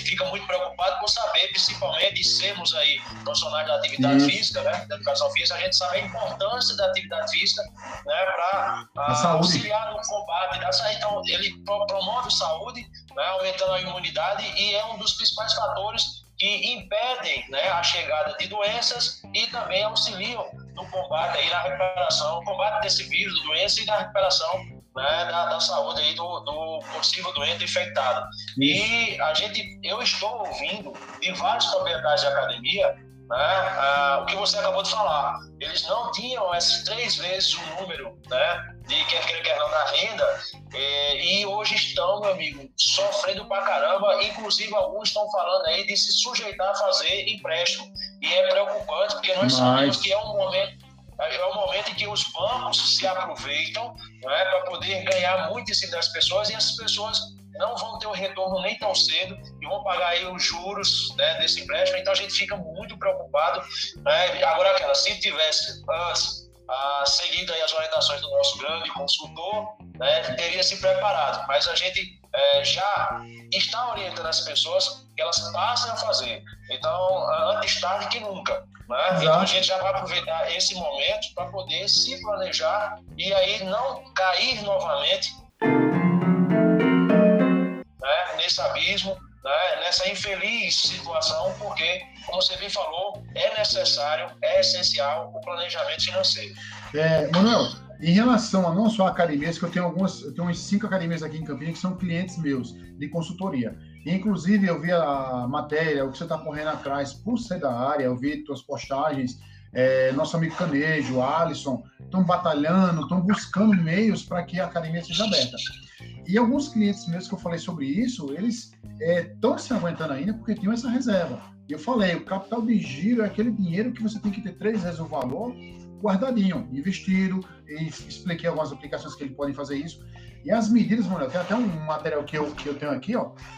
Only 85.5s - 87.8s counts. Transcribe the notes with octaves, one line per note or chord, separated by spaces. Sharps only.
C3 D#3 A#3 F4 A4
F#2 C#3 F3
F2 C#3 F#3
F2 D#3 A3
F3 C4 F#4 A#4
F#3 A3 C#4 A4 D#5
F#3 C4 F#4 C5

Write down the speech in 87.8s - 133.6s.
né, nesse abismo né, nessa infeliz situação, porque, como você bem falou, é necessário, é essencial o planejamento financeiro. É, Manuel, em relação a não só academias, que eu tenho algumas, eu tenho uns cinco academias aqui em Campinas que são clientes meus de consultoria. Inclusive, eu vi a matéria, o que você está correndo atrás por ser da área, eu vi tuas postagens, é, nosso amigo Canejo, Alisson, estão batalhando, estão buscando meios para que a academia seja aberta. E alguns clientes meus que eu falei sobre isso, eles estão é, se aguentando ainda porque tinham essa reserva. Eu falei, o capital de giro é aquele dinheiro que você tem que ter três vezes o valor guardadinho, investido, e expliquei algumas aplicações que ele podem fazer isso. E as medidas, mano, tem até um material que eu, que eu tenho aqui, ó,